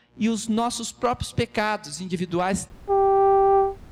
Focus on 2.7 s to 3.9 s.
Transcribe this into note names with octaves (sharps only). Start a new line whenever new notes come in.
G4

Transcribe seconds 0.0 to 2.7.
e os nossos próprios pecados individuais